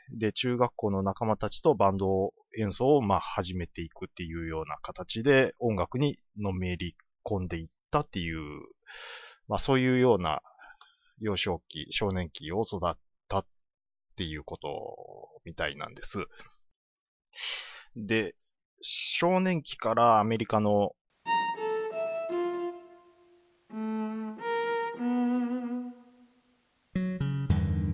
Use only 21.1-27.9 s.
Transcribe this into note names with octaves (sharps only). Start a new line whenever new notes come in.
A#5
A4
E5
F4
A3
A#4
B3
F#3
C#3
E2 G2 D3 D#3